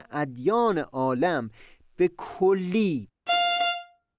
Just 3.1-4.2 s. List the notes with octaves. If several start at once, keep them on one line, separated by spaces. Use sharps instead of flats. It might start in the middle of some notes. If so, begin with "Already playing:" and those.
F5